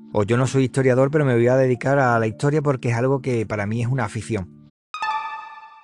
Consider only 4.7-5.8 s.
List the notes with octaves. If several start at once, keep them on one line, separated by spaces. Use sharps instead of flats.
D#6
A5
D6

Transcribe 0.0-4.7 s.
O yo no soy historiador, pero me voy a dedicar a la historia porque es algo que para mí es una afición.